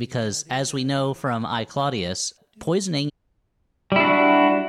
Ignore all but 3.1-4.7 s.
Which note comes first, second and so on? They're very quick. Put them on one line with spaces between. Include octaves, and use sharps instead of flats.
G3 E4 D4 F#4